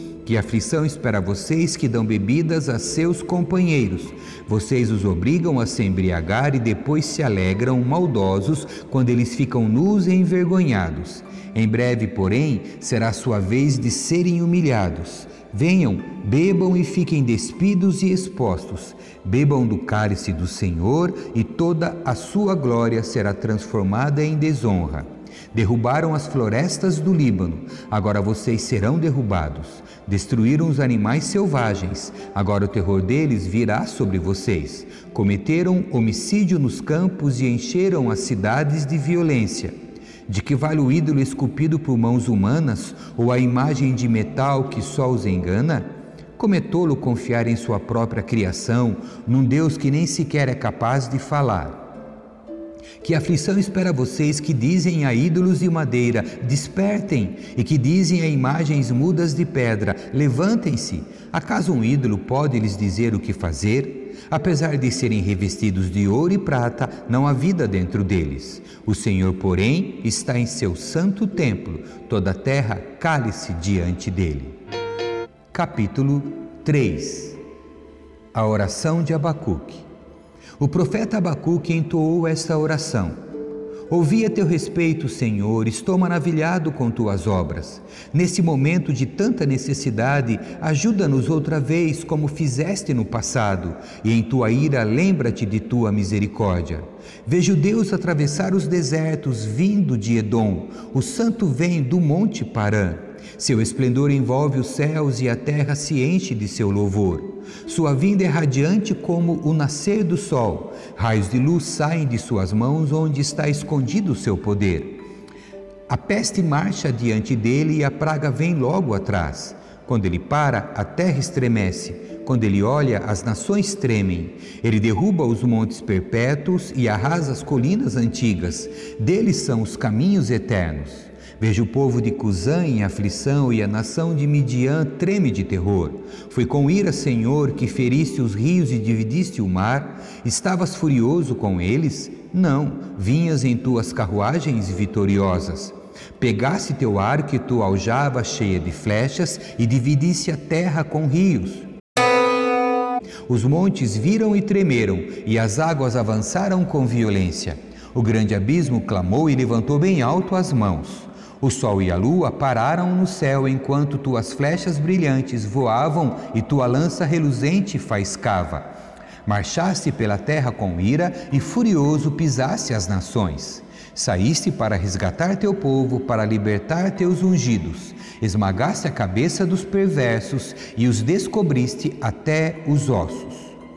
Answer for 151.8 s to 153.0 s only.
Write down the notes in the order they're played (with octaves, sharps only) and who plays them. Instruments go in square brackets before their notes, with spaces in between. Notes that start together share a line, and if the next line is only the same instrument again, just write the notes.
[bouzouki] B3 [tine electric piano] C4 A4 B4